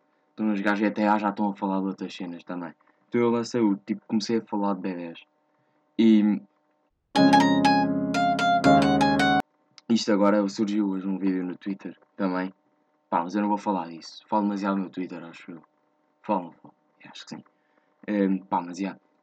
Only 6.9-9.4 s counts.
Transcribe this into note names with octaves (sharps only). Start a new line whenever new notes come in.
F2 C#3 G#3 C#4 G#5
G#5
A#5
G#5
F5
F5
D#2 C#3 G#3 F5
F#5
G#5
F#5